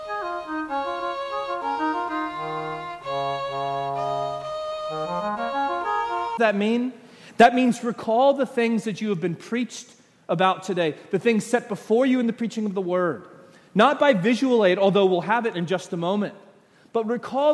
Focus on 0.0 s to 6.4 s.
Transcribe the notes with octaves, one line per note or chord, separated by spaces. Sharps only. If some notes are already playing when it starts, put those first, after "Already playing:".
Already playing: D#5
G#4
F4
D#4
C#4 C#5
F4
F4
G#4
F4
C#4 A#4
D#4
F4
D#4 F4
D#3
C#3 C#5
C#3
D#5
D#5
D#3
F3
G#3
A#3 C#5
C#4
F4
G#4 A#4
F4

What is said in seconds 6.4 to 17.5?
that mean? That means recall the things that you have been preached about today, the things set before you in the preaching of the word. Not by visual aid, although we'll have it in just a moment, but recall